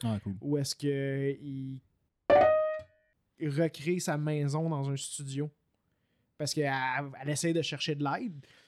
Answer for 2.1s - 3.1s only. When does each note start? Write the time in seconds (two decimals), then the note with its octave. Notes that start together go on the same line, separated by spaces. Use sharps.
2.30 D5
2.35 F#5
2.41 D#5